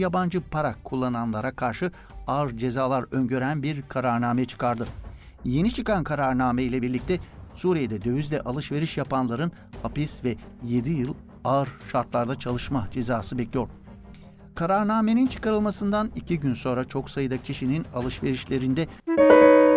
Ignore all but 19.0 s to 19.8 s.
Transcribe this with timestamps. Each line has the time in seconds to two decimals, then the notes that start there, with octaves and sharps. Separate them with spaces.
19.07 E4
19.17 D#4 C#5
19.30 B4
19.41 C#5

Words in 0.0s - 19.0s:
yabancı para kullananlara karşı ağır cezalar öngören bir kararname çıkardı. Yeni çıkan kararname ile birlikte Suriye'de dövizle alışveriş yapanların hapis ve 7 yıl ağır şartlarda çalışma cezası bekliyor. Kararnamenin çıkarılmasından iki gün sonra çok sayıda kişinin alışverişlerinde